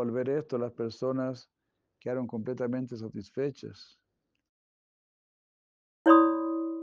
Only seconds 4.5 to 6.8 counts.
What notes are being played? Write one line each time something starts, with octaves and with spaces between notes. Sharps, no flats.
E4 C#5 D5 B5 C6 D#6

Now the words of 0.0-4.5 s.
al ver esto, las personas quedaron completamente satisfechas.